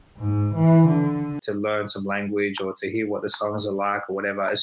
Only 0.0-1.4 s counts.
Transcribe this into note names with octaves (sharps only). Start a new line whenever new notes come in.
G#2
E3
D3